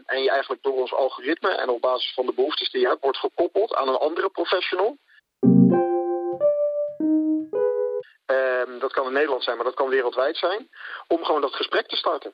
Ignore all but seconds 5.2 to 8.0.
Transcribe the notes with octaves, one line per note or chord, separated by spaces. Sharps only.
C3 F#3 A#3 C4 G4
F4 C5 G5
D5
D#4
G#4 B4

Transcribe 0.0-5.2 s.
En je eigenlijk door ons algoritme en op basis van de behoeftes die je hebt, wordt gekoppeld aan een andere professional.